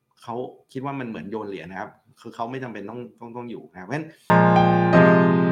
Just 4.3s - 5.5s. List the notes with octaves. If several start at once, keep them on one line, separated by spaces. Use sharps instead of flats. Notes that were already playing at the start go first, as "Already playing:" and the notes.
Already playing: A#2 F3 G#3 A#5
G5
C3 F3 G#3 D#5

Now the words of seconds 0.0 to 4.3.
เขาคิดว่ามันเหมือนโยนเหรียญนะครับคือเขาไม่จำเป็นต้องต้องต้องอยู่นะเพราะฉะนั้น